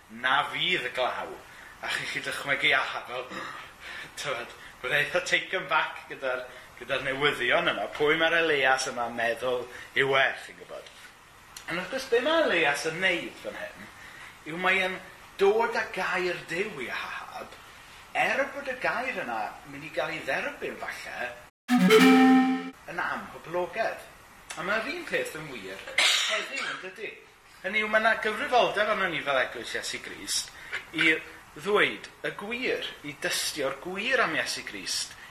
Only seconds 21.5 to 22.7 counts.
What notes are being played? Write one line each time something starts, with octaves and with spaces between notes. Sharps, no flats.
B3
F#3
A4
C4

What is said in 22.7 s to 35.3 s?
yn amhoblogedd. A mae'r un peth yn wir heddiw, yn dydy? Hynny yw, mae yna gyfrifoldeb arno ni fel Eglwys Iesu Grist i ddweud y gwir, i dystio'r gwir am Iesu Grist,